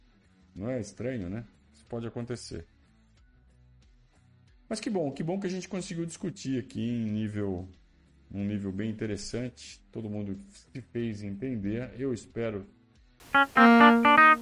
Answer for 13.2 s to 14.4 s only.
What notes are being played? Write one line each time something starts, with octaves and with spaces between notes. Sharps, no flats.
C#4
A#3 C4
D4
D4
D#4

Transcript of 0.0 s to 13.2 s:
Não é estranho, né? Isso pode acontecer. Mas que bom, que bom que a gente conseguiu discutir aqui em nível num nível bem interessante. Todo mundo se fez entender. Eu espero